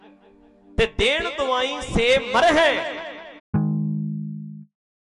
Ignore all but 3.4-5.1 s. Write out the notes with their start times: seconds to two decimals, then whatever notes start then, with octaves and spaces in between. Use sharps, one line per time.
3.54 D#3 G#3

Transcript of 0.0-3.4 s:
ਤੇ ਦੇਣ ਦਵਾਈ ਸੇ ਮਰਹਿ।